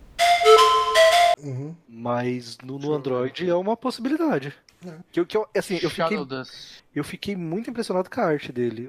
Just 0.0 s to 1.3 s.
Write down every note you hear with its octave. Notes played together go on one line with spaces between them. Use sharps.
F5
A4
C6
E5
F5